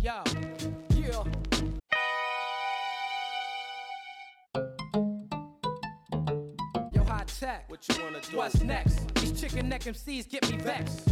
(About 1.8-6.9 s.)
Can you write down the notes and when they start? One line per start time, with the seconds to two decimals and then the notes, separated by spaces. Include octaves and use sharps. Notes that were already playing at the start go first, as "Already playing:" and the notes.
1.92 B4 D#5 F#5 G5
4.55 C3
4.79 C6
4.94 G#3
5.32 D4
5.64 B4
5.83 A5
6.13 D#2
6.28 D3
6.59 B5
6.75 A#2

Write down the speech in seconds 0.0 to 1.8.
Yo. Yeah.